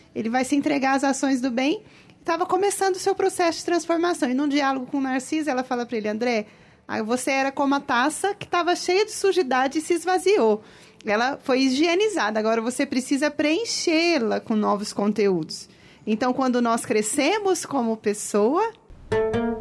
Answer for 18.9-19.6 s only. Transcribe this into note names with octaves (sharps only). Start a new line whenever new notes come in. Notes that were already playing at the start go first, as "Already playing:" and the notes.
A3
A#3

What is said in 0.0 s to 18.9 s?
ele vai se entregar às ações do bem. Estava começando o seu processo de transformação. E num diálogo com Narcisa, ela fala para ele, André, você era como a taça que estava cheia de sujidade e se esvaziou ela foi higienizada, agora você precisa preenchê-la com novos conteúdos. Então, quando nós crescemos como pessoa,